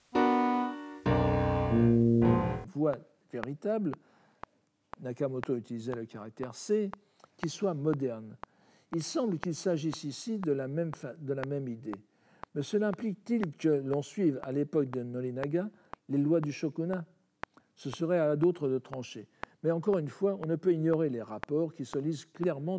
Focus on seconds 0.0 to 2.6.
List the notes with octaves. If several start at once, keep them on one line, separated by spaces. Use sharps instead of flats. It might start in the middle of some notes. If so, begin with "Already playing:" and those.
B3 D4 F#4 A#4
B1 F2 D4 A#4
A#2
E1 G#2 F3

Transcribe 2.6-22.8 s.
voie véritable. Nakamoto utilisait le caractère C, qui soit moderne. Il semble qu'il s'agisse ici de la même, de la même idée. Mais cela implique-t-il que l'on suive à l'époque de Norinaga les lois du shokunat Ce serait à d'autres de trancher. Mais encore une fois, on ne peut ignorer les rapports qui se lisent clairement